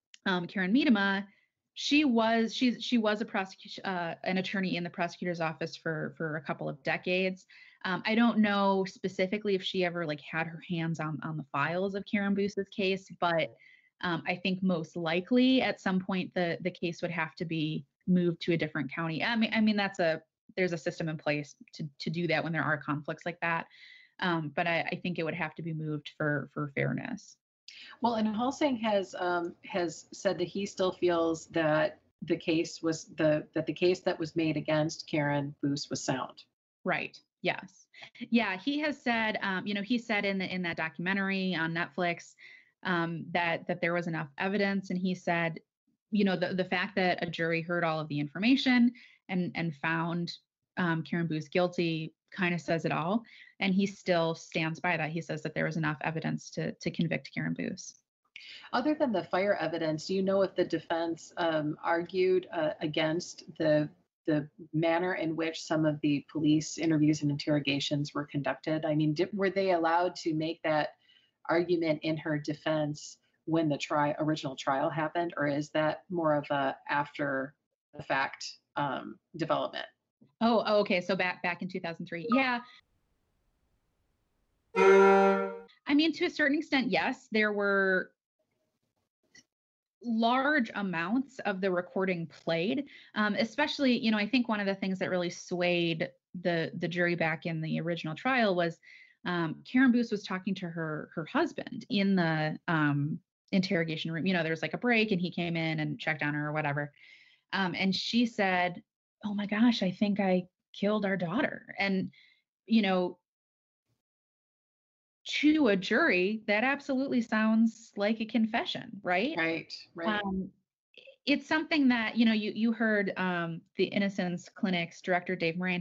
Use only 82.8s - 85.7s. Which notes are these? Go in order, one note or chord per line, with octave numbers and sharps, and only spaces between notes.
G3 A#4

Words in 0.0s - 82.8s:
um, Karen Miedema, she was she's she was a prosecution uh, an attorney in the prosecutor's office for for a couple of decades. Um, I don't know specifically if she ever like had her hands on on the files of Karen Boes's case, but um, I think most likely at some point the the case would have to be moved to a different county. I mean, I mean that's a there's a system in place to to do that when there are conflicts like that. Um, but I, I, think it would have to be moved for for fairness. Well, and Hulsing has um, has said that he still feels that the case was the that the case that was made against Karen Boes was sound. Right. Yes. Yeah. He has said, um, you know, he said in the in that documentary on Netflix um, that that there was enough evidence, and he said, you know, the the fact that a jury heard all of the information and and found um, Karen Boes guilty kind of says it all. And he still stands by that. He says that there was enough evidence to, to convict Karen Boes. Other than the fire evidence, do you know if the defense um, argued uh, against the the manner in which some of the police interviews and interrogations were conducted? I mean, did, were they allowed to make that argument in her defense when the trial original trial happened, or is that more of a after the fact um, development? Oh, oh, okay. So back back in 2003. Yeah.